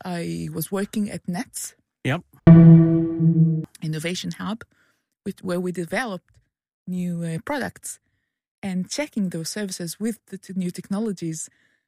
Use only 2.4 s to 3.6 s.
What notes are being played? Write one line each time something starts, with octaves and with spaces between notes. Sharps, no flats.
E3
D#3
E3
D#3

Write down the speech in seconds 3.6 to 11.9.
Innovation Hub, with, where we developed new uh, products and checking those services with the t- new technologies